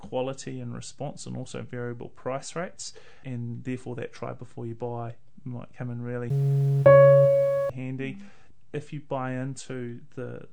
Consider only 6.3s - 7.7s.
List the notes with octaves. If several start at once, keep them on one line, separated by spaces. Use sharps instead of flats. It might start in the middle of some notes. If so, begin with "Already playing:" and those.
Already playing: C#3
C#3 C#5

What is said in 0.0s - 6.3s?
quality and response and also variable price rates and therefore that try before you buy might come in really